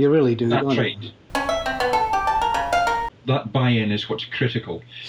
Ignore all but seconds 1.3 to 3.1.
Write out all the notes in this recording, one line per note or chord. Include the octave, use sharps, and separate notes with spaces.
C#4
E5
C4
B3
A4
G4
A5
A#4
C#3
F5
A#4